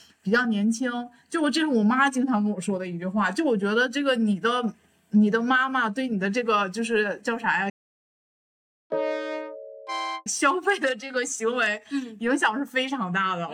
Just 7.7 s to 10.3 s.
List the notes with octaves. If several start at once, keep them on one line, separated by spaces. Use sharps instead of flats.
D#4 A4 C#5 D#5
E4 G5 C6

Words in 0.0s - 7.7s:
比较年轻，就我这是我妈经常跟我说的一句话，就我觉得这个你的。你的妈妈对你的这个就是叫啥呀？